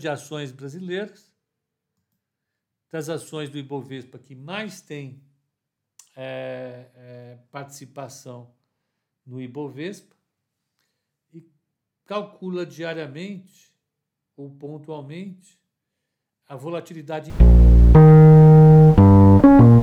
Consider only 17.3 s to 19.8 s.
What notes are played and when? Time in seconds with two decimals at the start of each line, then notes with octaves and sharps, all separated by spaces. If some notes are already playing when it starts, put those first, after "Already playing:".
17.40 A#1
17.95 D#3
18.98 G2
19.44 C#4
19.59 A#2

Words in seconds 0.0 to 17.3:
de ações brasileiras, das ações do Ibovespa que mais tem é, é, participação no Ibovespa, e calcula diariamente ou pontualmente a volatilidade